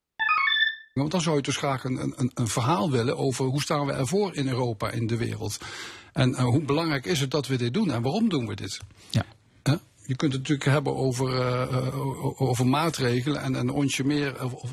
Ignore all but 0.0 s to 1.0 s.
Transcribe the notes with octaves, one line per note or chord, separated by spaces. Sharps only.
A5
D#6
C#6
A6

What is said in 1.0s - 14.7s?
Want dan zou je dus graag een, een, een verhaal willen over hoe staan we ervoor in Europa, in de wereld. En eh, hoe belangrijk is het dat we dit doen en waarom doen we dit? Ja. Je kunt het natuurlijk hebben over, eh, over maatregelen en, en een onsje meer of,